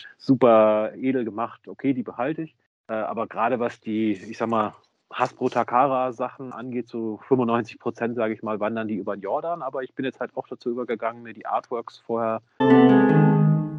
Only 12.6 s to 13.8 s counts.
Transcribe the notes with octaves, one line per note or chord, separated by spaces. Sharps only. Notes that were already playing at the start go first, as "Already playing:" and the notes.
Already playing: C3 A4
B3
G#3
D#3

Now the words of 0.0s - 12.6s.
super edel gemacht, okay, die behalte ich. Äh, aber gerade was die, ich sag mal, Hasbro Takara Sachen angeht, so 95 Prozent, sage ich mal, wandern die über den Jordan. Aber ich bin jetzt halt auch dazu übergegangen, mir die Artworks vorher